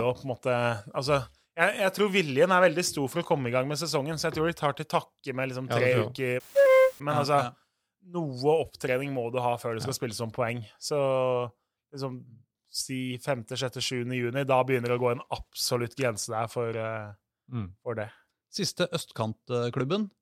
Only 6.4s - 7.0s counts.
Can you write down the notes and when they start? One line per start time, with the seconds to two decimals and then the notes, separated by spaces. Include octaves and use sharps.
6.56 C#5
6.66 C5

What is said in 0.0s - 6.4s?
òg, på en måte. Altså, jeg, jeg tror viljen er veldig stor for å komme i gang med sesongen, så jeg tror de tar til takke med liksom tre ja, uker.